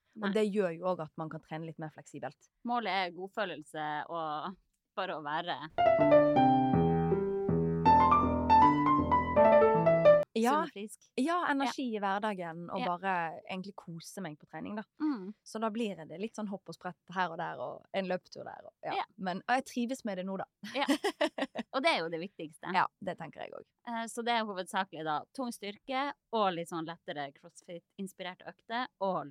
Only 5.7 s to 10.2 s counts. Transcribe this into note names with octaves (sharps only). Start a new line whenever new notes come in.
F5
E5
D3 E5
D5
C3 G5
E2
G3
E2
E1 A5
C6
D6
E1
A5
D3 B5
C6
E1
B5
A3 D5
E5
D5
A4
E3
E5
D5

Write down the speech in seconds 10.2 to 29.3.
Ja. sunn og frisk. Ja, energi i hverdagen, og Ja. bare egentlig kose meg på trening, da. Mm. Så da blir det litt sånn hopp og sprett her og der, og en løpetur der. Og, ja. Ja. Men, og jeg trives med det nå, da. Og det er jo det viktigste. Ja, det tenker jeg òg. Eh, Så det er hovedsakelig da tung styrke og litt sånn lettere crossfit-inspirerte økter og